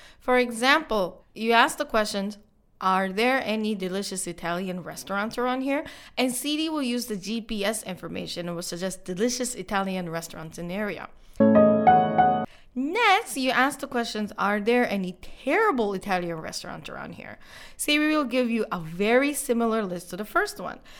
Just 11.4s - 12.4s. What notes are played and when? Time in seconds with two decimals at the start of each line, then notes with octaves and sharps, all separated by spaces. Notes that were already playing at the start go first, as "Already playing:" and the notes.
Already playing: A2 A3 C#4 C#5
11.55 D#5
11.87 F#5
12.18 F#5